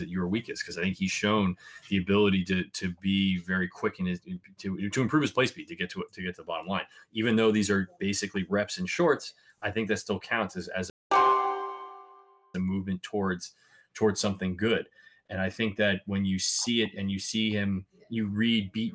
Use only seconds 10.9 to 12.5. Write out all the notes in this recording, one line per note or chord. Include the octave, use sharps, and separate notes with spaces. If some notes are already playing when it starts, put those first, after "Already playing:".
G4 F#5 C6